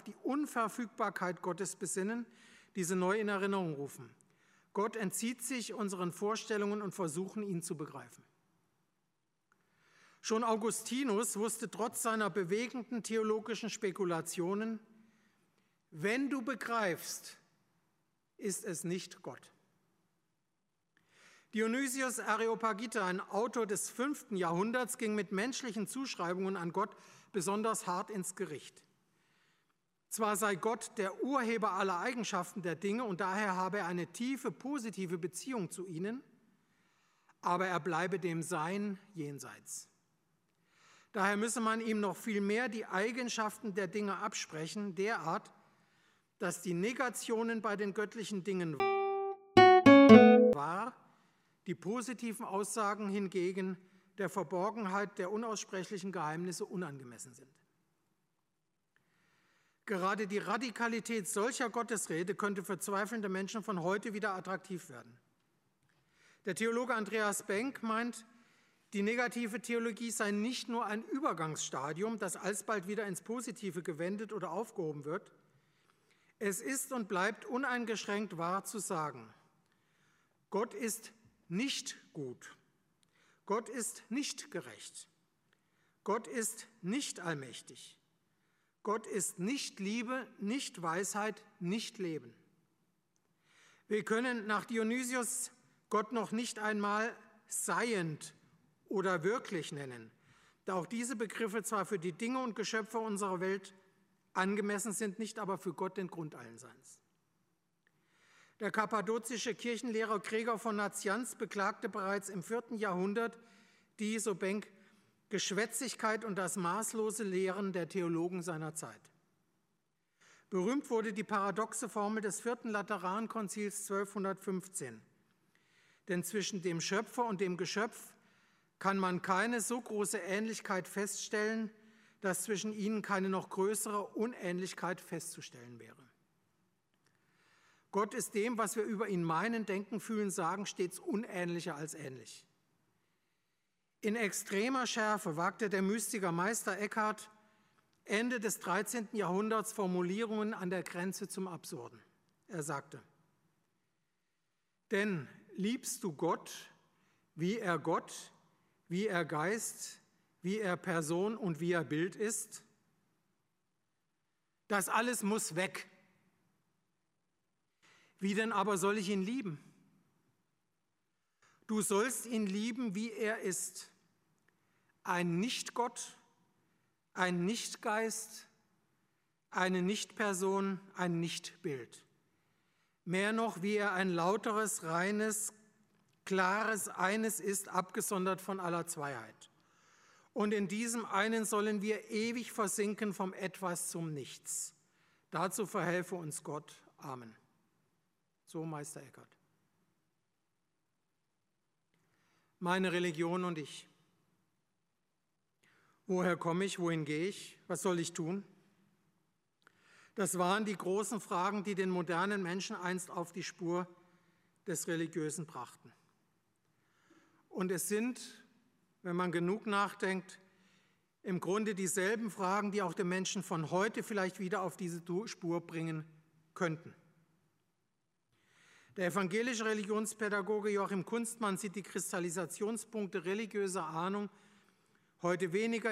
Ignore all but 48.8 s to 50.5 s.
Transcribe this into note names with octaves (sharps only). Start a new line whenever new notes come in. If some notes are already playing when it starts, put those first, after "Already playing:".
Already playing: G4
F#4
C#4
A3
B3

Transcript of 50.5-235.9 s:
wahr, die positiven Aussagen hingegen der Verborgenheit der unaussprechlichen Geheimnisse unangemessen sind. Gerade die Radikalität solcher Gottesrede könnte für zweifelnde Menschen von heute wieder attraktiv werden. Der Theologe Andreas Benck meint, die negative Theologie sei nicht nur ein Übergangsstadium, das alsbald wieder ins Positive gewendet oder aufgehoben wird, es ist und bleibt uneingeschränkt wahr zu sagen, Gott ist nicht gut. Gott ist nicht gerecht. Gott ist nicht allmächtig. Gott ist nicht Liebe, nicht Weisheit, nicht Leben. Wir können nach Dionysius Gott noch nicht einmal seiend oder wirklich nennen, da auch diese Begriffe zwar für die Dinge und Geschöpfe unserer Welt angemessen sind, nicht aber für Gott den Grund allen Seins. Der kappadozische Kirchenlehrer Gregor von Nazianz beklagte bereits im vierten Jahrhundert die, so Benck, Geschwätzigkeit und das maßlose Lehren der Theologen seiner Zeit. Berühmt wurde die paradoxe Formel des vierten Laterankonzils 1215. Denn zwischen dem Schöpfer und dem Geschöpf kann man keine so große Ähnlichkeit feststellen, dass zwischen ihnen keine noch größere Unähnlichkeit festzustellen wäre. Gott ist dem, was wir über ihn meinen, denken, fühlen, sagen, stets unähnlicher als ähnlich. In extremer Schärfe wagte der Mystiker Meister Eckhart Ende des 13. Jahrhunderts Formulierungen an der Grenze zum Absurden. Er sagte, denn liebst du Gott, wie er Gott, wie er Geist, wie er Person und wie er Bild ist. Das alles muss weg. Wie denn aber soll ich ihn lieben? Du sollst ihn lieben, wie er ist. Ein Nichtgott, ein Nichtgeist, eine Nichtperson, ein Nichtbild. Mehr noch, wie er ein lauteres, reines, klares Eines ist, abgesondert von aller Zweiheit. Und in diesem einen sollen wir ewig versinken vom Etwas zum Nichts. Dazu verhelfe uns Gott. Amen. So Meister Eckert. Meine Religion und ich. Woher komme ich? Wohin gehe ich? Was soll ich tun? Das waren die großen Fragen, die den modernen Menschen einst auf die Spur des Religiösen brachten. Und es sind, wenn man genug nachdenkt, im Grunde dieselben Fragen, die auch den Menschen von heute vielleicht wieder auf diese Spur bringen könnten. Der evangelische Religionspädagoge Joachim Kunstmann sieht die Kristallisationspunkte religiöser Ahnung heute weniger